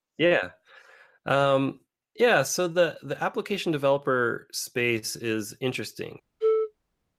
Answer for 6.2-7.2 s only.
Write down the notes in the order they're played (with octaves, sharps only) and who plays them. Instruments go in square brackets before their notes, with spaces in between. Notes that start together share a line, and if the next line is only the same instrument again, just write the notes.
[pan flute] A4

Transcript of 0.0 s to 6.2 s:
Yeah. Um, yeah. So the, the application developer space is interesting.